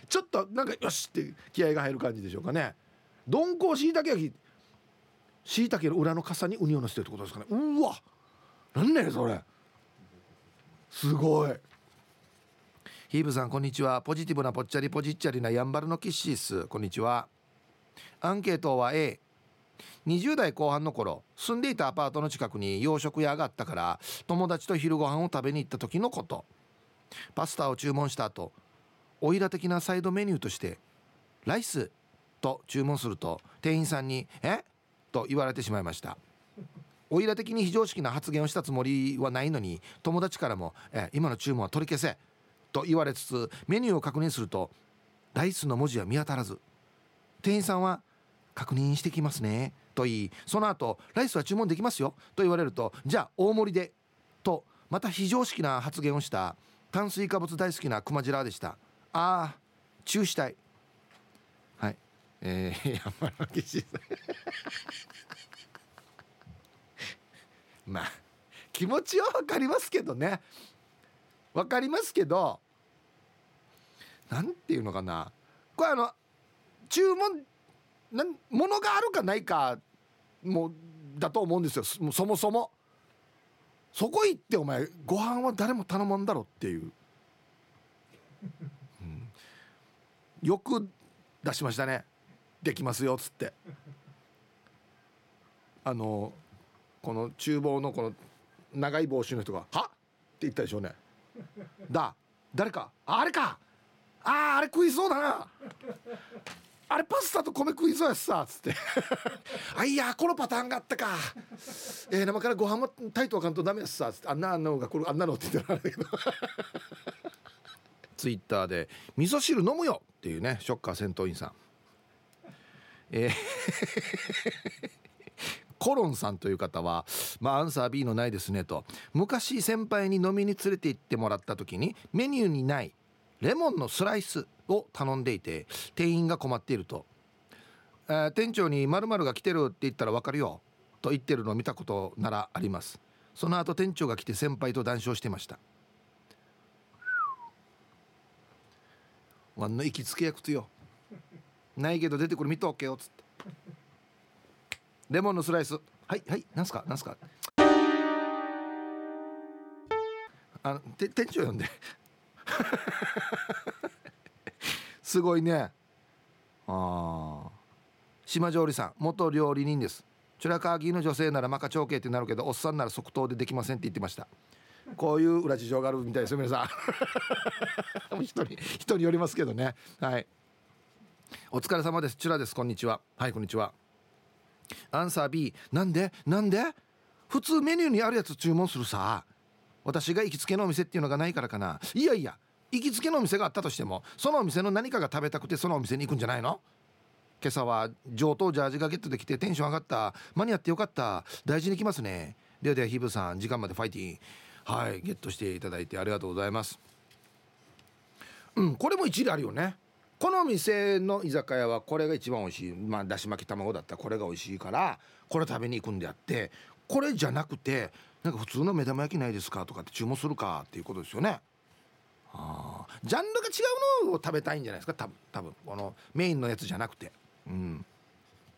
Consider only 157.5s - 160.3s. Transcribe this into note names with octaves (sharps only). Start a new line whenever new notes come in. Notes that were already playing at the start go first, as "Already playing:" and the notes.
D4 D#4 F#4 G4 D5 D#5
A4